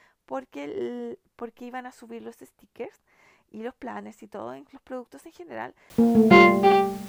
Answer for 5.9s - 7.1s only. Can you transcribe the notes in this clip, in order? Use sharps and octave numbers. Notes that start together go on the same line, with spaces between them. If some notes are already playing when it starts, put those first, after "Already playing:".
A#3
A3
G3 F4
G4